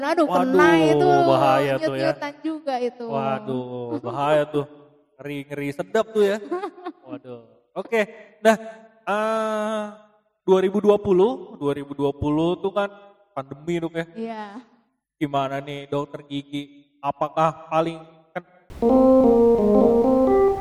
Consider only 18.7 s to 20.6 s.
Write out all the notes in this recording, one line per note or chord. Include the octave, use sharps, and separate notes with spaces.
A#3
C4
A#3
G#3
C4
A#3
C4
G4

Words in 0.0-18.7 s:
Aduh, kena Waduh, itu. bahaya tuh ya. Juga itu. Waduh, bahaya tuh. Ngeri-ngeri sedap tuh ya. Waduh. Oke, nah eh 2020, 2020 tuh kan pandemi dok ya. Iya. Gimana nih dokter gigi? Apakah paling kan